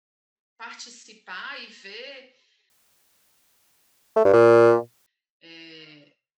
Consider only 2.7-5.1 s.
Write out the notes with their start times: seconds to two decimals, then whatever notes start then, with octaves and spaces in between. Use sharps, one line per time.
4.16 A3
4.25 G2
4.33 A#2